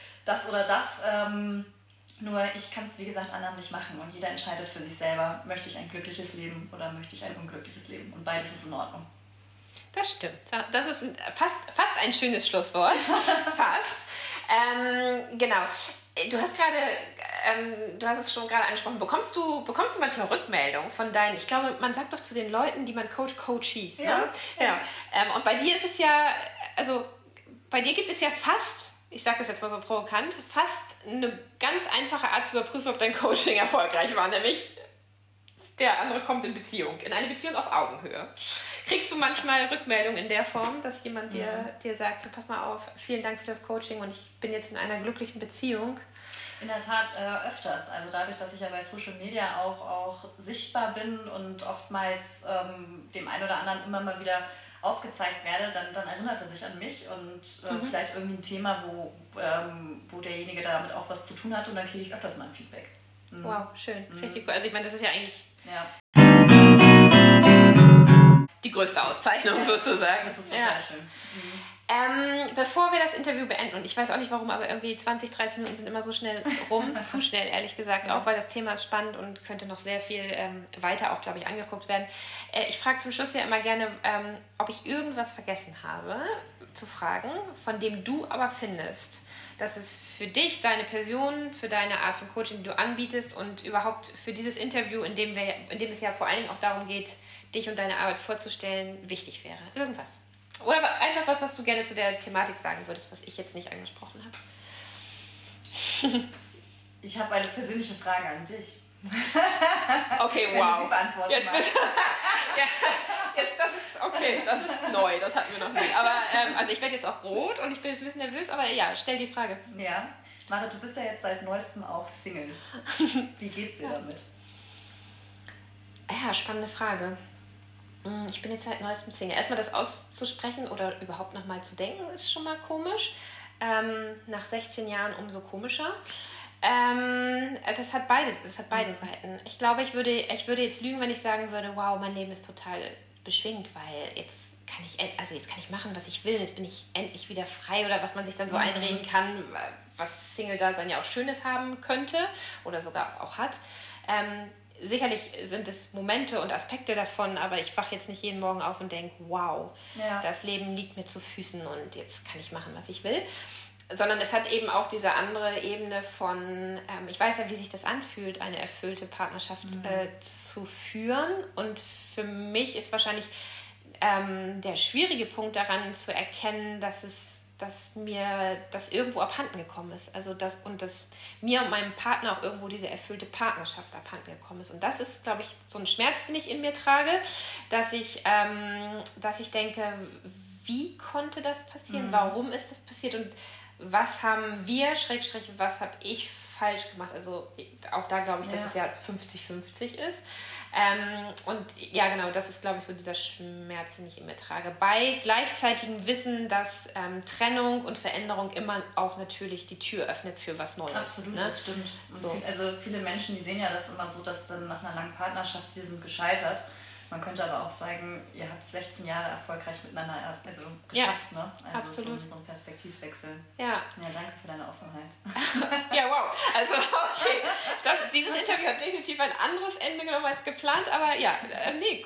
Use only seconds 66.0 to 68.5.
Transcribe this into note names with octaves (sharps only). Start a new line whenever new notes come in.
D2 D3 G3 B3 D#4
B2 F#3 A#3 D#4 F#4
B2 F#3 A#3 D#4 F#4
A#2 G3 C4 E4
A#2 G3 C4 E4
D#2 C#3 F#3
D#2 C#3 F#3